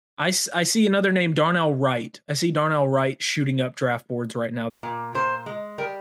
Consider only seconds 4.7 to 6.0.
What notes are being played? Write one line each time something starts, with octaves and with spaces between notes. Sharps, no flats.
A#2
A#2 C5
G#3
G3 A#4